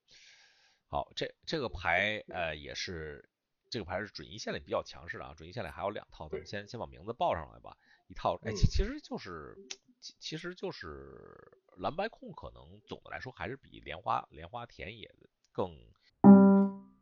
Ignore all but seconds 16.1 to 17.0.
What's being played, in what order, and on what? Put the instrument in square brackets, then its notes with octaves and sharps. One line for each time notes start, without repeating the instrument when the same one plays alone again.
[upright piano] G3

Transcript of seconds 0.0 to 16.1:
好，这这个牌呃也是这个牌是准一线里比较强势的啊，准一线里还有两套，咱们先先把名字报上来吧。一套哎，其其实就是。其其实就是蓝白控，可能总的来说还是比莲花莲花田野更